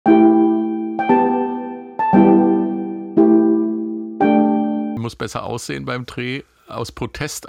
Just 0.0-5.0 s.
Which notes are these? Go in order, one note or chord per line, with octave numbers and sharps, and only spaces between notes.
A3 E4 G4 G5
G5
B3 G4 A5
A5
G3 B3 E4 G4 G5
A3 E4 G4
A3 D4 G4 G5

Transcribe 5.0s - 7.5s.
muss besser aussehen beim Dreh, aus Protest